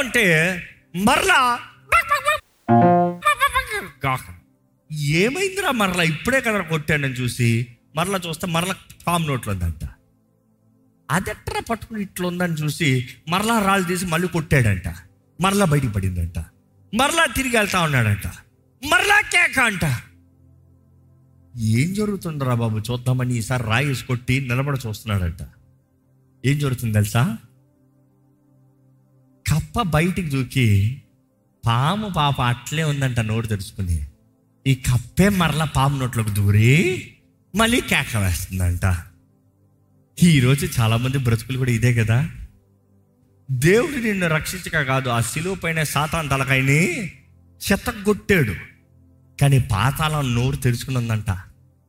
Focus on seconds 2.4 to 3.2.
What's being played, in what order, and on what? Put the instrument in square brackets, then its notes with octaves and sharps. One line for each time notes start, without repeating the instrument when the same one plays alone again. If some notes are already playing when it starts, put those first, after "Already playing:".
[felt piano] A#2 [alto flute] F5
[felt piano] F3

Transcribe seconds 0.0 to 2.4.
ఉంటే మరలా